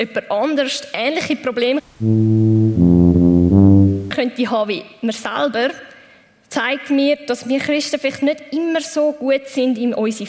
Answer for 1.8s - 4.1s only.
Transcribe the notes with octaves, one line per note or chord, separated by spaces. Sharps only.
A2
F2
F2
G2